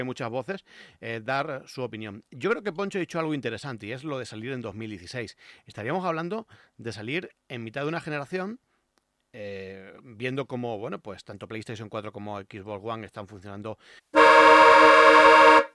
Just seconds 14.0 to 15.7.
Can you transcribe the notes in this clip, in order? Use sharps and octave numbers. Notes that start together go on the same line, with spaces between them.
D#4 A#4 C5 C#5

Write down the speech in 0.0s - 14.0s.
hay muchas voces, eh, dar su opinión. Yo creo que Poncho ha dicho algo interesante y es lo de salir en 2016. Estaríamos hablando de salir en mitad de una generación eh, viendo cómo, bueno, pues tanto PlayStation 4 como Xbox One están funcionando,